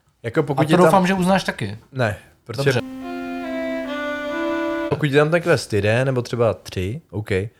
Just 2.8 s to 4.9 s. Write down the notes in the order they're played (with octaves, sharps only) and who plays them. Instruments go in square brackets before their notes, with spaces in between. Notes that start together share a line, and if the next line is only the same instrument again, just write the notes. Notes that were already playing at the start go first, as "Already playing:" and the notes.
Already playing: [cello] C4
[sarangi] F4
E4
D4
[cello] E4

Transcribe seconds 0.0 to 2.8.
Jako A pokud to je tam... doufám, že uznáš taky. Ne, protože Dobře.